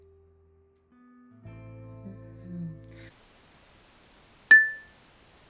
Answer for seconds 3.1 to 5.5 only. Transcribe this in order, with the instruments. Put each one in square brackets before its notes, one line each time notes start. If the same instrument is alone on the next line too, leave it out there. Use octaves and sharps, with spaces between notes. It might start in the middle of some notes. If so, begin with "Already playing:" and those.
[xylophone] A6